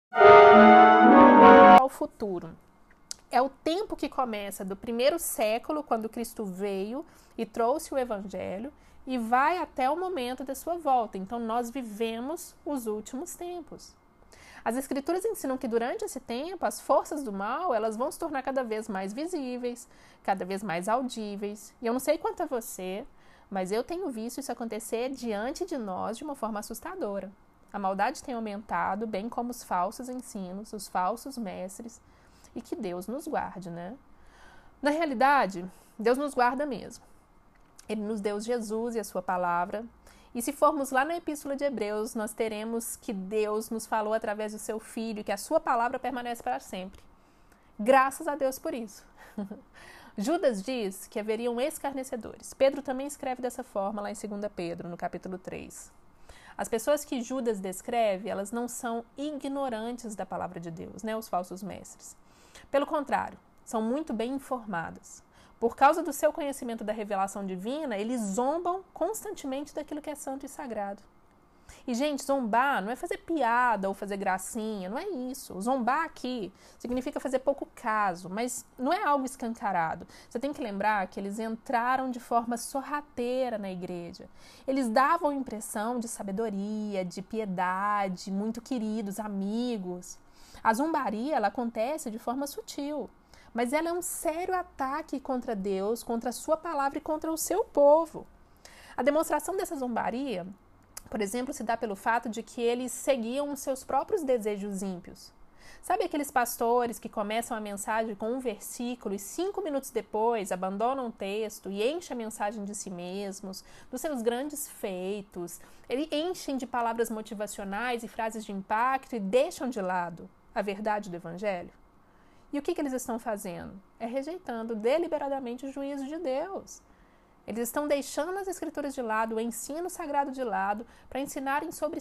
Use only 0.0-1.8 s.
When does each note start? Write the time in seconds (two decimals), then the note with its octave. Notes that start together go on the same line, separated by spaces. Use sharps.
0.17 G4 G#4 A#4 D#5 F5 F#5
0.56 A3 E4 A4 F#5
1.07 B3 D4 D#4 G4 C#5
1.39 G#3 C4 A#4 C#5 F#5